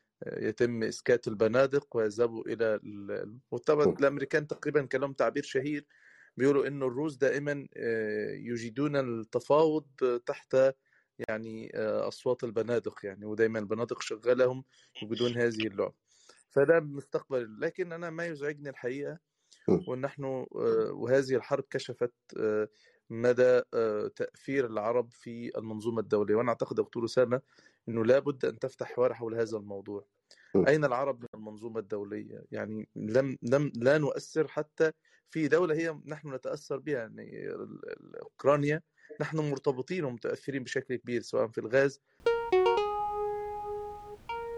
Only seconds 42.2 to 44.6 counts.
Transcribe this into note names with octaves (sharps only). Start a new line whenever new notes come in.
A#4
F#4
A#4
G#4
A#4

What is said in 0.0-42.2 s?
يتم إسكات البنادق ويذهبوا إلى وطبعا الأمريكان تقريبا كان لهم تعبير شهير بيقولوا إنه الروس دائما يجيدون التفاوض تحت يعني أصوات البنادق يعني ودايما البنادق شغاله هم يجيدون هذه اللعبه فده مستقبل. لكن أنا ما يزعجني الحقيقة ونحن وهذه الحرب كشفت مدى تأثير العرب في المنظومة الدولية. وأنا أعتقد دكتور أسامة إنه لابد أن تفتح حوار حول هذا الموضوع. أين العرب من المنظومة الدولية؟ يعني لم لم لا نؤثر حتى في دولة هي نحن نتأثر بها يعني أوكرانيا نحن مرتبطين ومتأثرين بشكل كبير سواء في الغاز